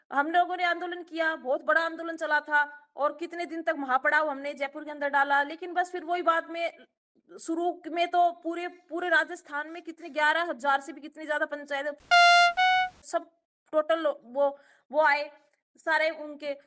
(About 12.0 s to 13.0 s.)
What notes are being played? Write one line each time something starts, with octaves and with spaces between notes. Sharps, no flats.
F5
F#5